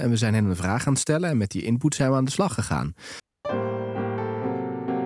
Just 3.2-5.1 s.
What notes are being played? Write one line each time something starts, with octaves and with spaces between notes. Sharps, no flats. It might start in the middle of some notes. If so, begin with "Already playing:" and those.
D5
A2 G3 A#3 C5
A2 G3 A#3 G4
A4
C3 F#3 A#3
C3 F#3 A#3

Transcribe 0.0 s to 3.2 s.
En we zijn hen een vraag aan het stellen. En met die input zijn we aan de slag gegaan.